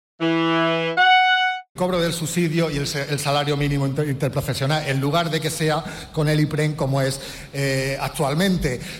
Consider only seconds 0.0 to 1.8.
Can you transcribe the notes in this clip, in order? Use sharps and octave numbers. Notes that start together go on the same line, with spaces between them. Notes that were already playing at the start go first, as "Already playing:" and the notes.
E3
F#5